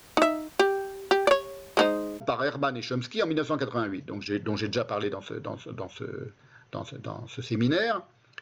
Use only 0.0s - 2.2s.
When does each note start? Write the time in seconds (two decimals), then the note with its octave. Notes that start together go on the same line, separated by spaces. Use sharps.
0.17 D#4 E5
0.59 G4
1.11 G4
1.27 C#5 D5
1.77 G#3 D#4 C5